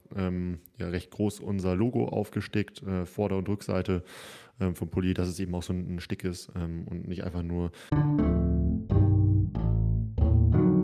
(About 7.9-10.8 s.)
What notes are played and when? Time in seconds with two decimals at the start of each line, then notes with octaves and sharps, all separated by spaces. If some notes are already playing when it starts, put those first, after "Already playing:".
7.92 D3
8.18 D1 F2 A3
8.90 B1 G2 D#3
9.55 A1
10.18 D#2 A2
10.52 F2 D3 D#3 F#3